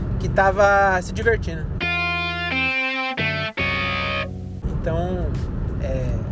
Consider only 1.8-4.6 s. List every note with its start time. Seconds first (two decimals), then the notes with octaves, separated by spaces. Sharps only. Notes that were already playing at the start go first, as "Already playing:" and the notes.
1.82 E2 F4
2.52 C4
3.19 F#2 D3 A3
3.59 F#1 C2 F#2 C#5 D#5